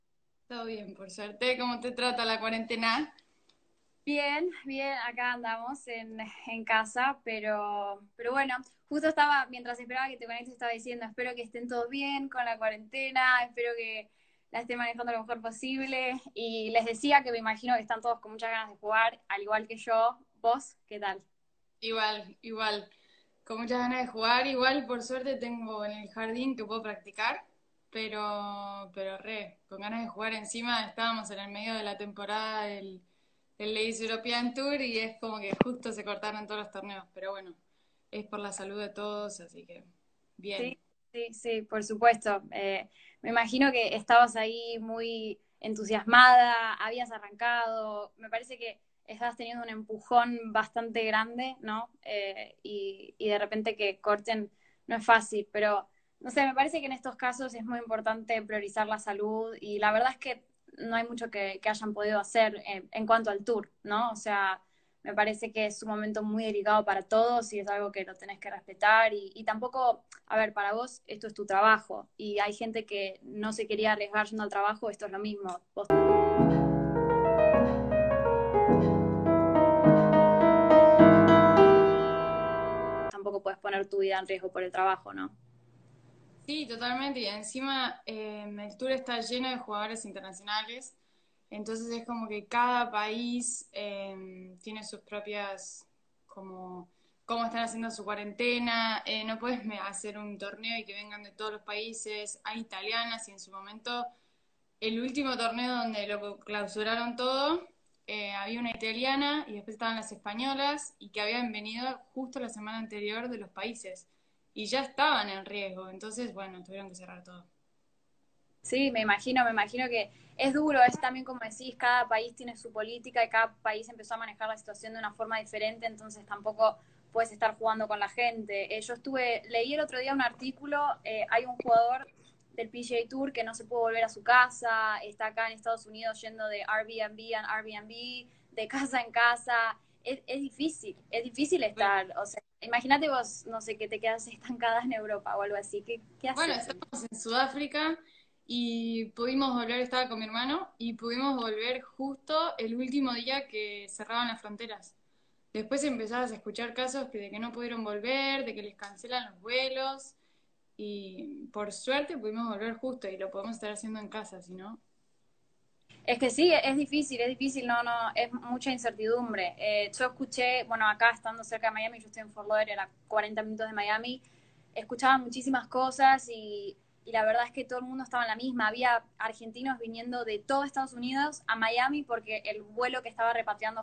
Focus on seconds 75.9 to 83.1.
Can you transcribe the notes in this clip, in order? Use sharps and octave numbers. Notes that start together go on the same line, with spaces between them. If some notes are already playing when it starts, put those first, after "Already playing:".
Already playing: D#2 D#3 E4 G4 G#4
G#4
C#2 C#3 E3
A#4
A#4
E5
D#5
C#2 B2 C#5
D#5
C#5
A#4
G#4
G1 G2 E3
E4
D#4
G#1 G#2 D#3 D#4
D#4
E4
D#4
G#1 G#2 E3 E4
E4
G4